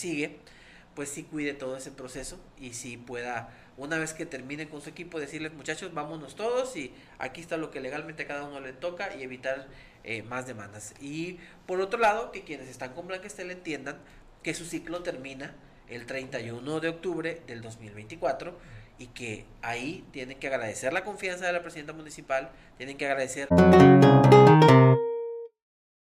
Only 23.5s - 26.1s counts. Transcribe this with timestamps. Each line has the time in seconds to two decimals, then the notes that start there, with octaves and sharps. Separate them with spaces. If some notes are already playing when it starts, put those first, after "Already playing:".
Already playing: F2
23.58 F#3
23.73 F#4
23.80 C#3
24.02 C2 G#4
24.24 C2
24.32 G#4
24.47 D#3
24.62 A#4
24.68 C3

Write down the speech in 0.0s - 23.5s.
sigue, pues sí cuide todo ese proceso y si pueda, una vez que termine con su equipo, decirles muchachos, vámonos todos y aquí está lo que legalmente a cada uno le toca y evitar eh, más demandas. Y por otro lado, que quienes están con Blanquestela entiendan que su ciclo termina el 31 de octubre del 2024 y que ahí tienen que agradecer la confianza de la presidenta municipal, tienen que agradecer